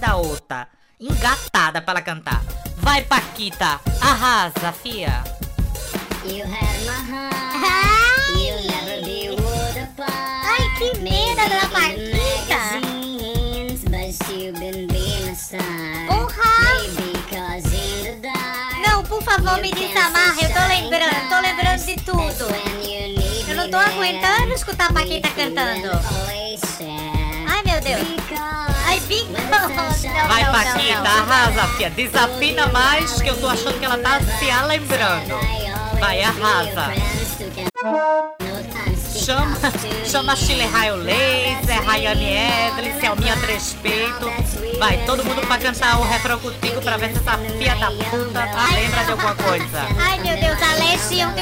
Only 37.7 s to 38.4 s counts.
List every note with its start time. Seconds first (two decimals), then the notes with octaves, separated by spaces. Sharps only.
37.76 B4
37.84 A3
37.91 D#4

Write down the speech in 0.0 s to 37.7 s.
da outra. Engatada pra ela cantar. Vai, Paquita, arrasa, fia. You had my heart. Ai, You'll never be world apart. ai, que medo da Paquita. Magazines, but you've been being a star. Porra! Maybe cause in the dark. Não, por favor, me desamarra. Eu tô lembrando, tô lembrando de tudo. Eu não tô aguentando escutar a Paquita cantando. Ai, meu Deus. Ai, bico. Vai, Paquita, arrasa, fia. Desafina mais que eu tô achando que ela tá se lembrando. Vai, arrasa.